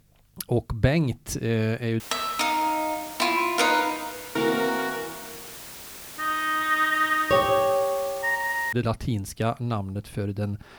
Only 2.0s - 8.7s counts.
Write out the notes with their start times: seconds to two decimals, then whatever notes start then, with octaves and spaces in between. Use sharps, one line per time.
2.11 E5
2.39 D#4 F5
3.20 E4 F4
3.58 D#4 B4 F5
4.35 E3 A#3 C4 F#4 A#4 F5
6.19 D#4
7.31 G4 C#5
8.23 A#5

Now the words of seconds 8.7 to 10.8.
det latinska namnet för den